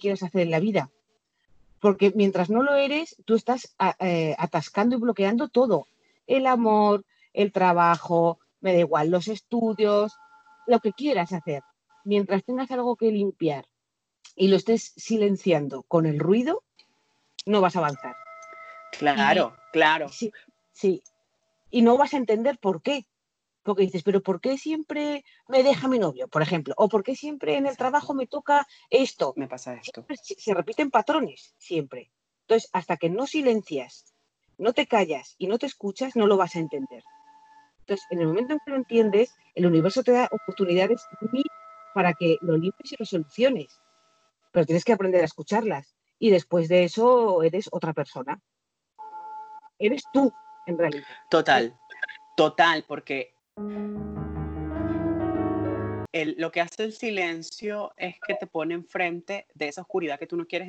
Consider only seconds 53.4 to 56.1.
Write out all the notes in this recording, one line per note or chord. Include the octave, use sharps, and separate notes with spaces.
G#3
G#3
D#2
D#2
D#2
D#3
D#4
G#2 E4
E4
E3
E4
G#2 D#4 F#4
G#2 F#4 A4
G#2
A4 C#5
G#2